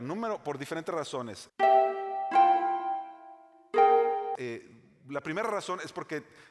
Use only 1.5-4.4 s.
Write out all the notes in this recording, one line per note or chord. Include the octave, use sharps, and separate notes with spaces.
G4 E5
E4 F4 G5
G#4 A#4 G5